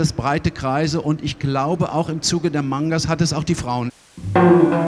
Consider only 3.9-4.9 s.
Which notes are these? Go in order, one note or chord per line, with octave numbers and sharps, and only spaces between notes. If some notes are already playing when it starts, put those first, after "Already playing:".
F2
G2
F3
E3
D3
E3